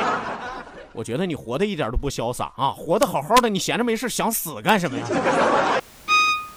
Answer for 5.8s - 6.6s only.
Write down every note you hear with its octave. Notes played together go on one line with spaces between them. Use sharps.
D#6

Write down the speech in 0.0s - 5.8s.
我觉得你活的一点都不潇洒啊，活得好好的，你闲着没事想死干什么呀？